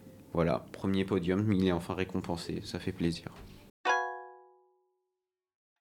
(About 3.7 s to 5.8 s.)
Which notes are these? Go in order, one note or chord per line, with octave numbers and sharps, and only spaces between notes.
F#4 B4 F5 G#5